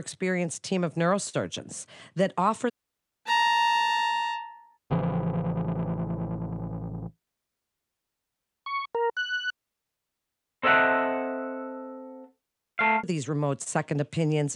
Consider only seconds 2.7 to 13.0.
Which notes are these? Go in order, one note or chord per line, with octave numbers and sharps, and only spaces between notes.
A5 A#5
A1 C#3 E3 F3
C#6
A#4
F#6
C4 A4 D#5 E5 F#5
A3 F5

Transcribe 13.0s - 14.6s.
these remote second opinions